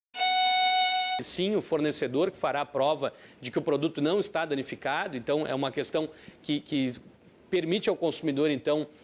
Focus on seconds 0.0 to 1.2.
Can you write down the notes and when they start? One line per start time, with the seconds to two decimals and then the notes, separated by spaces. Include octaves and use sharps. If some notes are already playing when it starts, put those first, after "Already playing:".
0.16 F#5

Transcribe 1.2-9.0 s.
e sim o fornecedor que fará a prova de que o produto não está danificado. Então, é uma questão que, que permite ao consumidor, então,